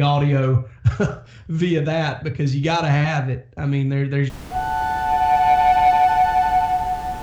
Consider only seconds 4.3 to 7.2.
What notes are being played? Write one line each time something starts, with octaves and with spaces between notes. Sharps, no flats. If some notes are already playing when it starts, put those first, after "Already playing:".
F#5 A5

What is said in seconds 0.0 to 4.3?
audio via that because you got to have it. I mean, there there's